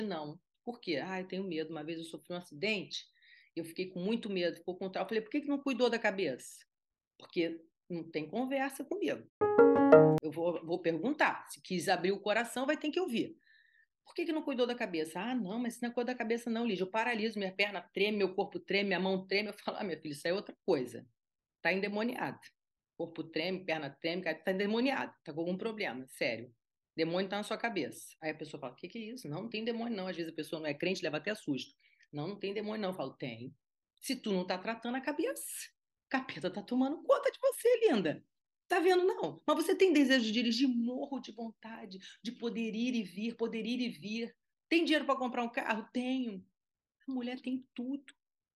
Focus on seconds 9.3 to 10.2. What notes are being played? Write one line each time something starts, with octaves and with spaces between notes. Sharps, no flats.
G#4
C#4 A#4
C#4
D#3 A#4 D#5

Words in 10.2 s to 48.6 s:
Eu vou, vou perguntar. Se quis abrir o coração, vai ter que ouvir. Por que, que não cuidou da cabeça? Ah, não, mas isso não é coisa da cabeça, não, Lígia. Eu paraliso, minha perna treme, meu corpo treme, minha mão treme. Eu falo, ah, meu filho, isso é outra coisa. Está endemoniado. Corpo treme, perna treme, está endemoniado. Está com algum problema, sério. Demônio está na sua cabeça. Aí a pessoa fala, o que, que é isso? Não, não tem demônio, não. Às vezes a pessoa não é crente, leva até susto. Não, não tem demônio, não. Eu falo, tem. Se tu não está tratando a cabeça, capeta está tomando conta de você, linda. Tá vendo? Não. Mas você tem desejo de dirigir? Morro de vontade de poder ir e vir, poder ir e vir. Tem dinheiro para comprar um carro? Tenho. A mulher tem tudo.